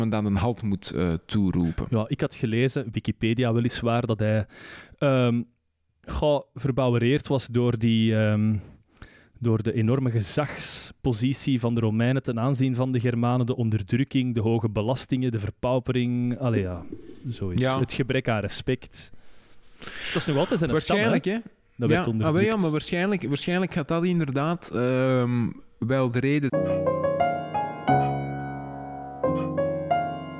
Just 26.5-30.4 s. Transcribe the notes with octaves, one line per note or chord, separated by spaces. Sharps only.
F#2 D#3 C#5
C#5
C5
C#5
F5
G#5
C#2 C#3 F#5
F2 D#3 C5
C#5
F5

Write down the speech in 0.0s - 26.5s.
men dan een halt moet uh, toeroepen. Ja, ik had gelezen, Wikipedia weliswaar, dat hij um, verbouwereerd was door die... Um, door de enorme gezagspositie van de Romeinen ten aanzien van de Germanen, de onderdrukking, de hoge belastingen, de verpaupering, allee ja, zoiets. Ja. Het gebrek aan respect. Dat is nog altijd zijn Waarschijnlijk, stam, hè? Dat ja, werd ah, ja, maar waarschijnlijk, waarschijnlijk gaat dat inderdaad um, wel de reden